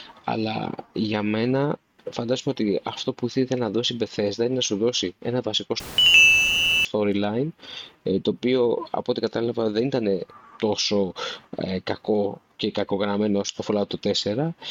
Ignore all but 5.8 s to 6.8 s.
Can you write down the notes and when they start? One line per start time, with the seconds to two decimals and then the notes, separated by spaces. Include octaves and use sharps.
5.98 F#7
6.06 F7
6.14 E7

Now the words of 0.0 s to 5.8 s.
Αλλά για μένα φαντάζομαι ότι αυτό που ήθελε να δώσει η Bethesda είναι να σου δώσει ένα βασικό